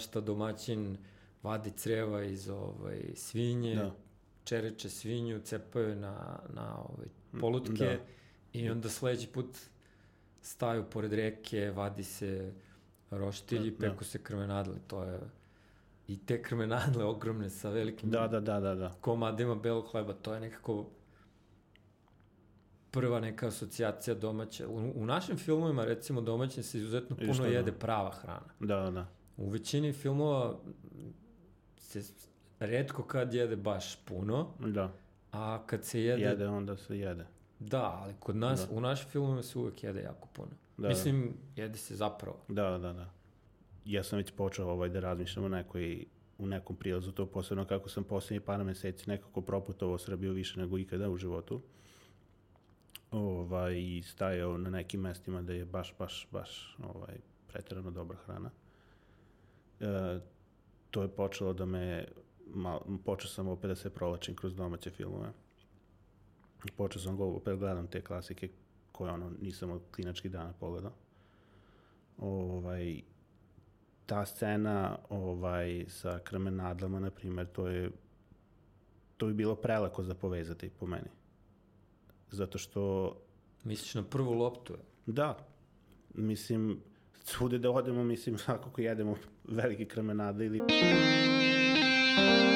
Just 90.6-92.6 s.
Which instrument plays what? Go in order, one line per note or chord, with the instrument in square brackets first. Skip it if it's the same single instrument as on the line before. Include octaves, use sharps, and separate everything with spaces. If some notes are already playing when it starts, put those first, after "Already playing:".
Already playing: [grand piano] A#3 C4
[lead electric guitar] D#4
[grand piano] F3
[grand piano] D#3 [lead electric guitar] C4
[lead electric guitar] D#4
C4
[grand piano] G3
A#3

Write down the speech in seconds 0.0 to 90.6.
šta domaćin vadi creva iz ovaj, svinje, Da. čereče svinju, cepaju na, na ovaj, polutke Da. i onda sledeći put staju pored reke, vadi se roštilj i Da, da. peku se krmenadle. To je i te krmenadle ogromne sa velikim Da, da, da, da, da. komadima belog hleba, to je nekako prva neka asocijacija domaća. U, u našim filmovima, recimo, domaćin se izuzetno puno šta da? jede prava hrana. Da, da, da. U većini filmova se redko kad jede baš puno, Da. a kad se jede... Jede, onda se jede. Da, ali kod nas, u našim filmovima se uvek jede jako puno. Da. Mislim, jede se zapravo. Da, da, da. ja sam već počeo ovaj, da razmišljam o nekoj u nekom prilazu to posebno kako sam poslednji par meseci nekako proputovao Srbiju više nego ikada u životu ovaj, i stajao na nekim mestima da je baš, baš, baš ovaj, pretarano dobra hrana. E, to je počelo da me, mal, počeo sam opet da se provlačim kroz domaće filmove. Počeo sam go, opet gledam te klasike koje ono nisam od klinačkih dana pogledao. Ovaj, ta scena ovaj, sa krmenadlama, na primjer, to je to bi bilo prelako za povezati po meni. Zato što... Misliš na prvu loptu? Da. Mislim, svude da odemo, mislim, svakako jedemo velike krmenade ili